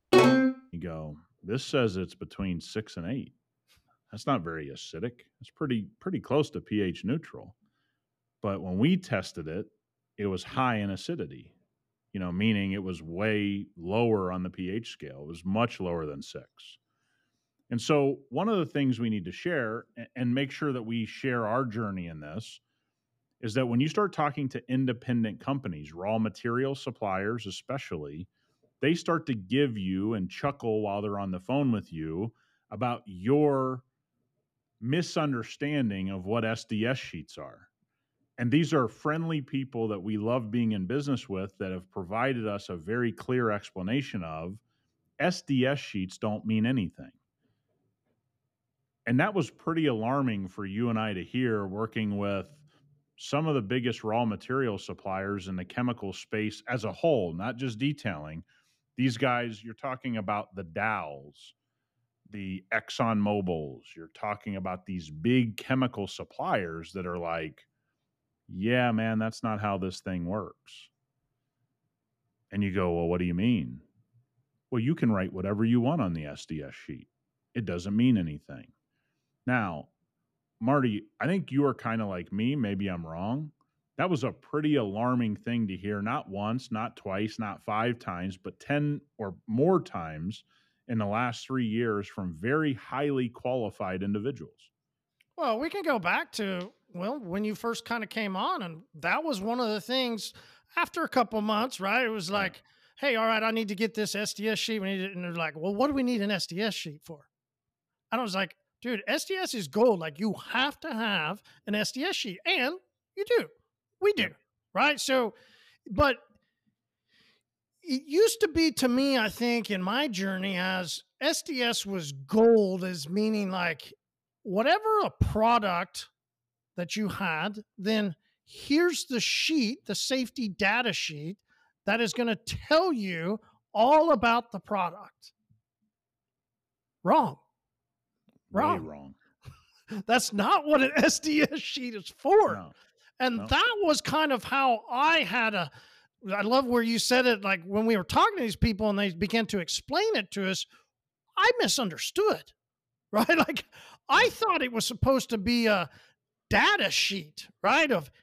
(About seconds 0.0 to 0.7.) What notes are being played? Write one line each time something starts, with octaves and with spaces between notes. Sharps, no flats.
F#4
A3
C4